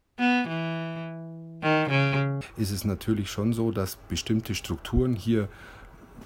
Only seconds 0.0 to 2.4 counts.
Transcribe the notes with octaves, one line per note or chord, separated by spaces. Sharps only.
B3
E3
D#3
C#3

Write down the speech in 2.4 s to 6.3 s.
ist es natürlich schon so, dass bestimmte Strukturen hier